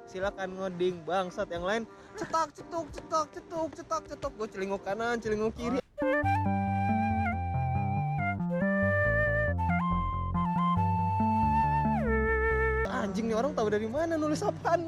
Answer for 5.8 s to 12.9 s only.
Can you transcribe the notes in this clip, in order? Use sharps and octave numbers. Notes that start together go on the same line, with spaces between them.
D5
D4 C5
D5
G2 G5
A5
G3 G5
G2
A3
F2
F5
F2 G5
C3
G2
D3
G2 F5
F3
C5
G3 D5
G2
A1
A1
F2
A5
F3 F5
C6
F1
F1
F3 C6
A5
F3 C6
G2 A5
G2
A3
D2
D2
A3
C2 A4
C2
C2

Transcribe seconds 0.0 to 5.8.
Silakan ngoding bangsat. Yang lain cetak cetuk cetak cetuk cetak cetuk. Gue celinguk kanan celinguk kiri.